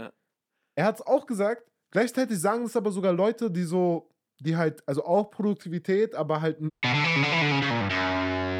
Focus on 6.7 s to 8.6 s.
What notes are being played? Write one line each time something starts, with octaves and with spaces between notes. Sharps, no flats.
B2
D3
E3
C#3
D3
E3
D3
C#3
C#3
A#2
G2
F#2